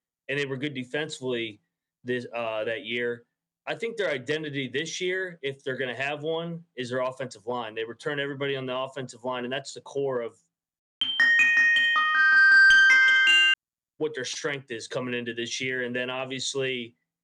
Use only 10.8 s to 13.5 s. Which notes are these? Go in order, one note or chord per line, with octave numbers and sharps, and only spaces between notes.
G7
A#6
D#7
A#6
G7
D#6
G6
G6
G6
G7
C7
G7
F7